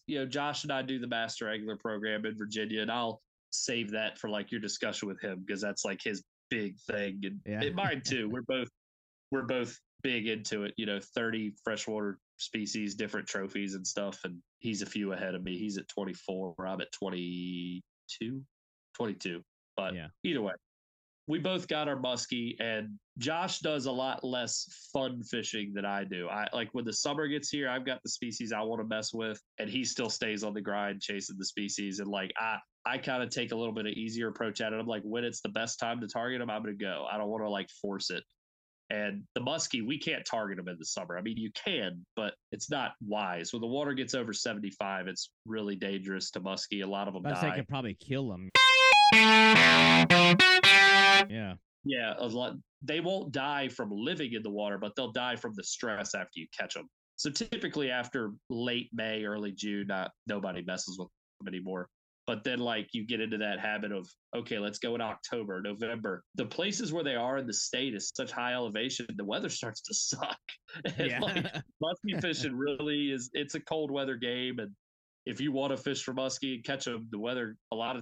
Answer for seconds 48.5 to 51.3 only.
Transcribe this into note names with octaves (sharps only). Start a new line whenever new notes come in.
C5
G#5
A3
E2
F3
F#4
G3